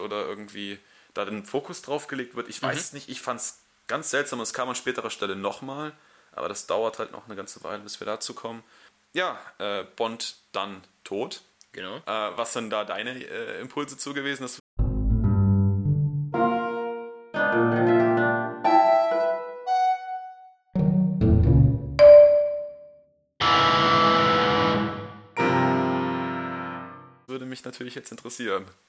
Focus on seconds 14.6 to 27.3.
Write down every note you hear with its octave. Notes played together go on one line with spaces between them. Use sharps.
G#1
A2
G2
D3
A#3 F4 A#4 F5
B3 D4 D#4
A#2
D#3 F3
F4 E5
G4
D4
E4 E5 G5 A5
B4
F#5
D#3 F#3
D1 E2 A2
C#2 A#2 C#3
D5
G#2 E3
G2 C3 F3 A#4 A#5 D7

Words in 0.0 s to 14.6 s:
oder irgendwie da den Fokus drauf gelegt wird. Ich weiß mhm. nicht, ich fand es ganz seltsam. Es kam an späterer Stelle nochmal, aber das dauert halt noch eine ganze Weile, bis wir dazu kommen. Ja, äh, Bond dann tot. Genau. Äh, was sind da deine äh, Impulse zu gewesen? Das